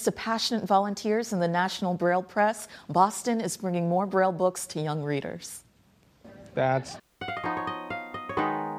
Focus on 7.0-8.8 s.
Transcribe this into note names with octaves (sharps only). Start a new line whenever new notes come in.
F#5
F5
D#5
F3 B3 D#4 C#5
C#5
D#5
F5
D#5
C#5
D#3 G#3 B3 D#4 B4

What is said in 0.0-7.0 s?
to passionate volunteers in the National Braille Press, Boston is bringing more Braille books to young readers. That's